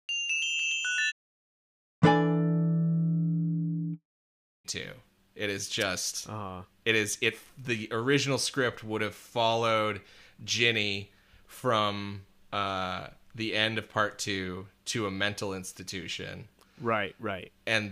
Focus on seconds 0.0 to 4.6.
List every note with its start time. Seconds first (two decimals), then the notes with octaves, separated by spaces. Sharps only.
0.09 F7
0.29 E7
0.42 G7
0.59 F7
0.71 G7
0.85 F#6
0.98 A6
2.03 E3 D4 A4 D5 G#5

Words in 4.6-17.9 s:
too. it is just Uh, it is it the original script would have followed Ginny from uh, the end of part two to a mental institution, right, right. and